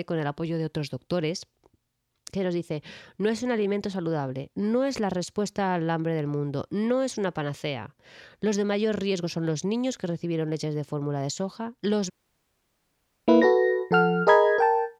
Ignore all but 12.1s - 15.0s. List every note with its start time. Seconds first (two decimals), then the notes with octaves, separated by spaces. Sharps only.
13.28 A#3 E4 B4
13.42 F#4 A4 B4 A#6
13.91 F3 A4 F#5 F6
14.27 G#4 A#4 D#5 A#5 B5 G#6
14.58 A#4 G5 A5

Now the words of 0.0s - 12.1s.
con el apoyo de otros doctores que nos dice, no es un alimento saludable, no es la respuesta al hambre del mundo, no es una panacea. Los de mayor riesgo son los niños que recibieron leches de fórmula de soja, los